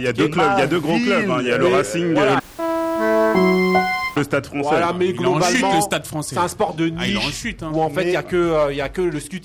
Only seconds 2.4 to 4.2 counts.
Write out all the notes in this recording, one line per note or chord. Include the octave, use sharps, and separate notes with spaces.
E4
A3
F#3 C6
F#5